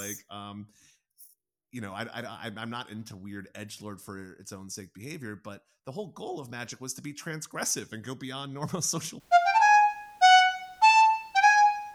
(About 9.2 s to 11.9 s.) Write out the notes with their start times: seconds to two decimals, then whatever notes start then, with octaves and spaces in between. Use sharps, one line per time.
9.31 F5
9.45 G5
9.54 A5
9.60 G#5
10.21 F#5
10.81 A5
11.35 G5
11.42 G#5